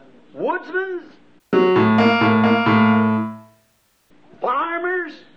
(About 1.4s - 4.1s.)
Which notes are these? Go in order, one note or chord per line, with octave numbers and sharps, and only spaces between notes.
F#3
A2
A#3
A2
A#3
A2